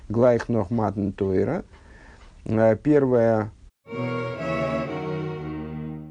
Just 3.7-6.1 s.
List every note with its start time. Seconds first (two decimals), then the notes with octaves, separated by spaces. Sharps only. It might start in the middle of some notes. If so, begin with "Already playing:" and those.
3.89 E2 B2 A#4 C#5
4.38 D#2 C#3 E3 C#5 E5
4.88 F#2 D#3 F#4 A#4
5.38 D#2 D#3